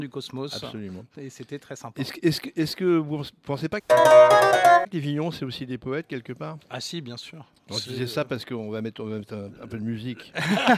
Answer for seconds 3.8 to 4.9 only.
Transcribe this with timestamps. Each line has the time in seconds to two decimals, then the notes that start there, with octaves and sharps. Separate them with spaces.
3.90 B2 D#4
3.97 E4
4.05 D#4
4.11 B2
4.31 F#3 G#4
4.42 G4
4.53 F#3 F#4
4.65 F4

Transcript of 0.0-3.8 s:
du Cosmos. Absolument. Et c'était très sympa. Est-ce que, est-ce que- est-ce que vous ne pensez pas